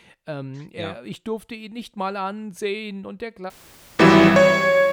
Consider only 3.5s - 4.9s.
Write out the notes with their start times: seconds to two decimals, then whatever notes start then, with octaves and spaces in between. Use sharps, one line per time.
3.99 G#1 E3 F#3 G3 E5 E7
4.36 C#5